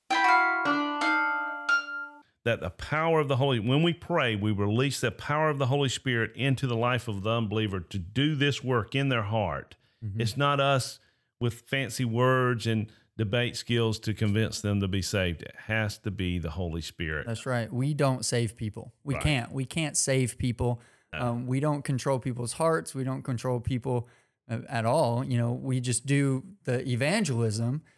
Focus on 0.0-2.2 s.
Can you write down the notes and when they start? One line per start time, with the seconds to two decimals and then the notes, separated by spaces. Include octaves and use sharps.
0.10 E4 F4 G5 B5
0.24 F#4 F5
0.65 D4
1.01 D#4 F5
1.69 F6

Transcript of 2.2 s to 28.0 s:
that the power of the Holy, when we pray, we release the power of the Holy Spirit into the life of the unbeliever to do this work in their heart. Mm-hmm. It's not us with fancy words and debate skills to convince them to be saved. It has to be the Holy Spirit. That's right. We don't save people. We can't. We can't save people. Um, we don't control people's hearts. We don't control people uh, at all. You know, we just do the evangelism.